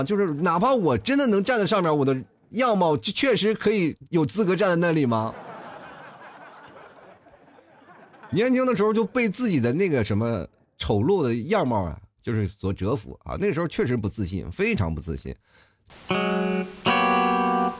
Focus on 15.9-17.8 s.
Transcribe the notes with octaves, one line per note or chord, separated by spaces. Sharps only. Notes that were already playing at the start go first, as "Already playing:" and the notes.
F#3 G#3
F#3 A#3 B3 G4 C#5